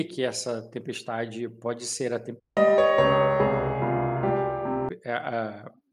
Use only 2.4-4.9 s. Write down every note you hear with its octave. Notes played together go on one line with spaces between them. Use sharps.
G3 D#5
C#5
C#2 C#5
C2 G#4
C2 F4
F4
G3 G4
C3